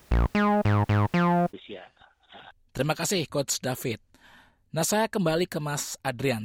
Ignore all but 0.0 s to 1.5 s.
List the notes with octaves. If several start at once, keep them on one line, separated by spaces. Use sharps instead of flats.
A#1
G#3
G#2
G#2
F3